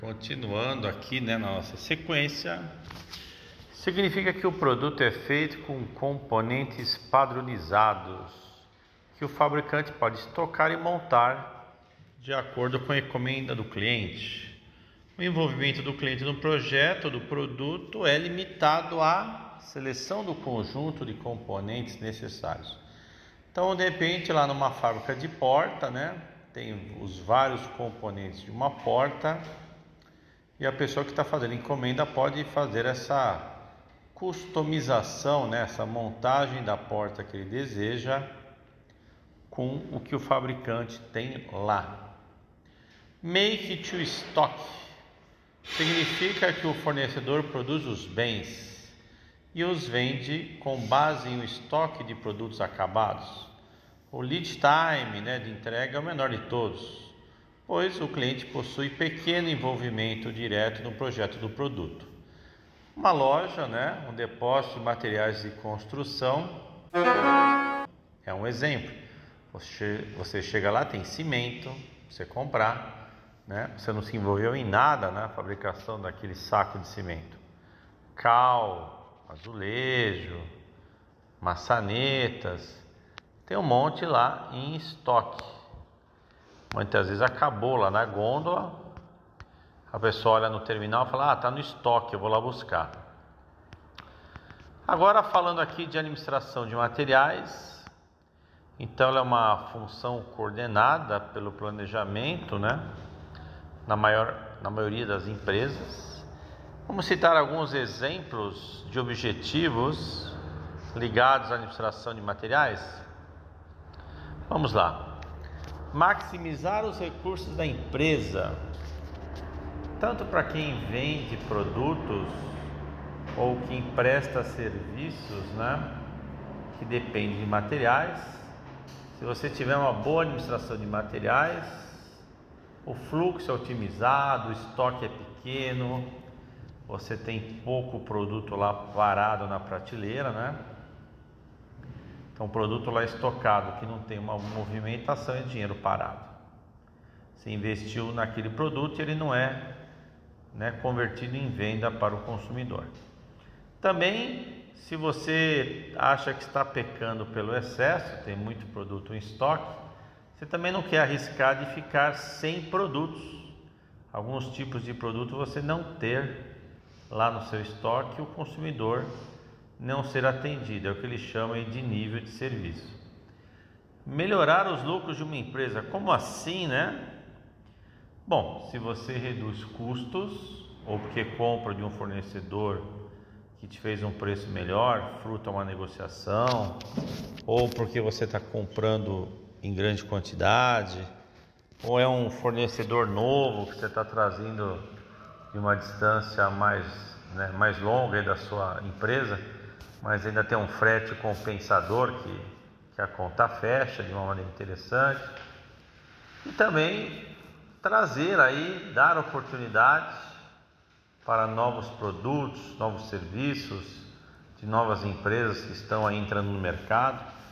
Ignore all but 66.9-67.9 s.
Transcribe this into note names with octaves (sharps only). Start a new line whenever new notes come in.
F3
B3
G#2
C#4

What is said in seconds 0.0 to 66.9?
Continuando aqui né, na nossa sequência, significa que o produto é feito com componentes padronizados que o fabricante pode estocar e montar de acordo com a encomenda do cliente. O envolvimento do cliente no projeto do produto é limitado à seleção do conjunto de componentes necessários. Então, de repente, lá numa fábrica de porta, né? tem os vários componentes de uma porta e a pessoa que está fazendo encomenda pode fazer essa customização, né, essa montagem da porta que ele deseja com o que o fabricante tem lá. Make to stock significa que o fornecedor produz os bens e os vende com base em um estoque de produtos acabados. O lead time né, de entrega é o menor de todos, pois o cliente possui pequeno envolvimento direto no projeto do produto. Uma loja, né, um depósito de materiais de construção